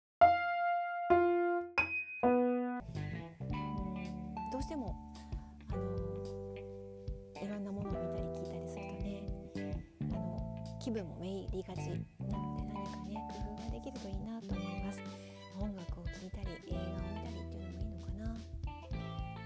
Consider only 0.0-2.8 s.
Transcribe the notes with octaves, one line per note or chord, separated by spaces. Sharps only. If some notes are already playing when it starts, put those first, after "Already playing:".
F5
F4
D#7
B3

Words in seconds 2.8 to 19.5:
してもあのいろんなものを見たり聞いたりするとねあの気分もめいりがちなので何かね工夫ができるといいなと思います。音楽を聴いたり映画を見たりっていうのもいいのかな。